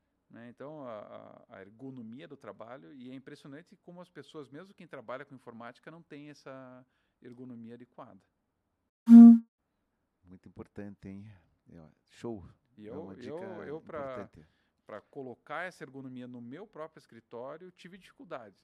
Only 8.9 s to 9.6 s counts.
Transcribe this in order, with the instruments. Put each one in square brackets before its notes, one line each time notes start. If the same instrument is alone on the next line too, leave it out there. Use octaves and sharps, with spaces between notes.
[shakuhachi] A#3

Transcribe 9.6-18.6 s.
Muito importante, hein? Show. E eu, é eu, eu para colocar essa ergonomia no meu próprio escritório, tive dificuldades.